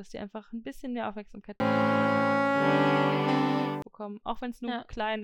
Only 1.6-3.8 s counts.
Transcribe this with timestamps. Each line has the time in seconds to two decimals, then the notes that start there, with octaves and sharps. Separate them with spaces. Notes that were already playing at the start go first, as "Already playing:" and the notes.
Already playing: A2 E3 G3 C4 C#4
2.56 D3 G3 B3 D4
3.26 C4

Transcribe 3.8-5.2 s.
bekommen, auch wenn es nur Ja. klein